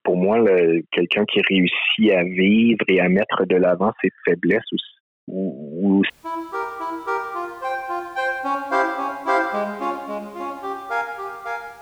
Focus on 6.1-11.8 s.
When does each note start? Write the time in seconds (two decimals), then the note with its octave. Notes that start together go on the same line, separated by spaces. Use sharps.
6.24 E4
6.52 G4 A#4
6.80 E4
7.07 G4 A#4
7.35 F4
7.62 C5 G5
7.89 F4
8.16 C5 G5
8.44 C#4
8.71 E4 G4 C5 F5
8.98 C#4
9.25 E4 G4 C5 F5
9.53 G#3
9.80 C#4 F4
10.08 G#3
10.35 F4
10.40 C#4
10.63 G4
10.90 A#4 F5 G#5
11.18 G4
11.45 A#4 F5 G#5